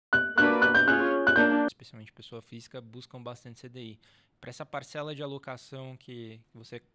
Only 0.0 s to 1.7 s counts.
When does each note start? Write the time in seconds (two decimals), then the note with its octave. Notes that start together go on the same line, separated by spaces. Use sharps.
0.13 F#6
0.37 A#3 D4 F#4 B4 D5 F#6
0.62 F#6
0.75 G6
0.86 C#4 F4 G#4 C#5 F#6
1.27 F#6
1.36 A#3 D4 G6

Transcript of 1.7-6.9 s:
especialmente pessoa física, buscam bastante CDI. Para essa parcela de alocação que você